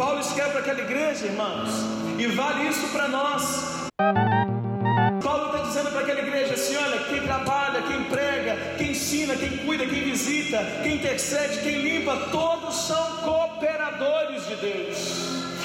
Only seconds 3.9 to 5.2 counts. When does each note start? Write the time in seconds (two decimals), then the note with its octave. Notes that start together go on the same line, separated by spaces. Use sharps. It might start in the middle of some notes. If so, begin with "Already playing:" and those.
3.99 G3 D#5 G5
4.15 A2 F#5 A5
4.27 A5
4.31 G3 G5 A#5
4.48 A#2
4.64 G3
4.81 A#2 A#5
4.97 G3 F#5 A5